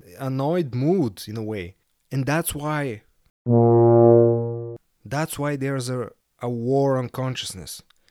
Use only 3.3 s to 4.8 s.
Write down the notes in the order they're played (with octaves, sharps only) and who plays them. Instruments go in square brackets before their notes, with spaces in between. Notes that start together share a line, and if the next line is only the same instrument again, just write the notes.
[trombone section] A#2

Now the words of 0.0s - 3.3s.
annoyed mood in a way. And that's why